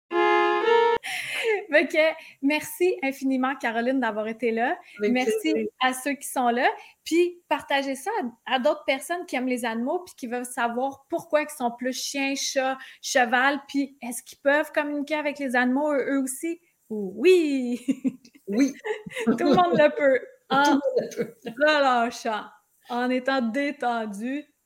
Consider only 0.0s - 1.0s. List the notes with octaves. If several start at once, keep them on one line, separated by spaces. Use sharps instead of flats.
F4 G#4
A4 A#4